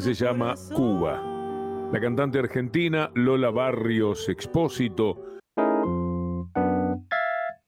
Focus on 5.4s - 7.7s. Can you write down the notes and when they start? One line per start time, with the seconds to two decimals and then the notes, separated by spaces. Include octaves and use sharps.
5.57 A3 C#4 D#4 E4 G#4 A#4
5.83 F2 F3 C6
6.55 F#2 B3 D4 F#5
7.11 E5 F5 G#6 A6